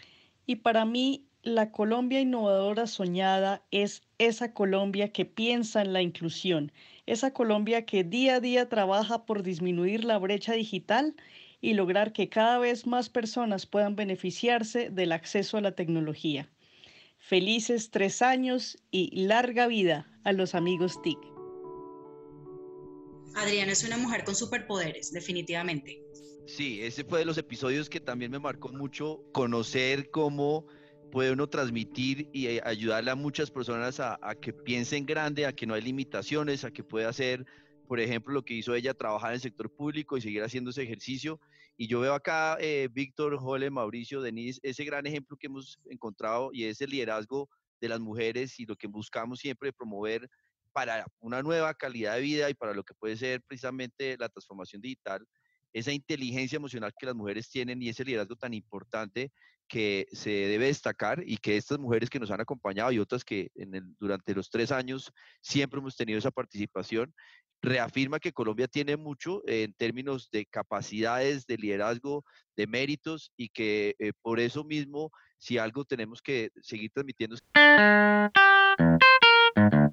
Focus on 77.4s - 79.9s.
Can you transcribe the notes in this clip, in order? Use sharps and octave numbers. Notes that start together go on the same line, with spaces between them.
D4
G#3
G4
E2
C5
A#4
G#2
D2